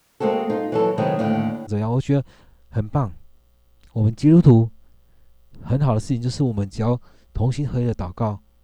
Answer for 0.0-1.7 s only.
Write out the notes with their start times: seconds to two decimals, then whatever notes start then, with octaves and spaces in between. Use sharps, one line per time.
0.20 G#3 A#3 C4 F#4 A4
0.50 D#4 F4
0.72 E3 F#3 A4
0.98 C3 D#3 F#3 G#3 B3
1.19 D#2 A2 D3 D5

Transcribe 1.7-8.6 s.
怎么样？”我觉得很棒。我们基督徒很好的事情就是，我们只要同心合意的祷告，